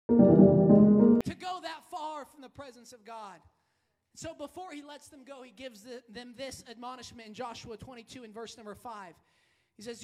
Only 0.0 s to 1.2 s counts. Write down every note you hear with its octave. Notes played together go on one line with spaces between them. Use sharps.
A#3
G3
E3
G3
G#3
A#3